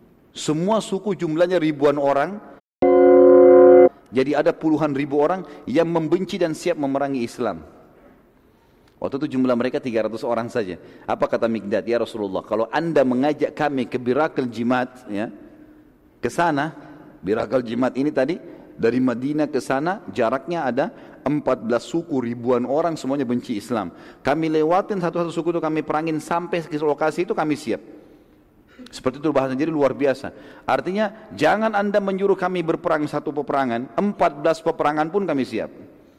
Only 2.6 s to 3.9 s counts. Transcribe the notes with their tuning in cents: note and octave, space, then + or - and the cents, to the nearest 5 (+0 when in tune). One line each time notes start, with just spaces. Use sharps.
C#4 -10 F#4 -40 C5 -35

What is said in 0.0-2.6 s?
Semua suku jumlahnya ribuan orang.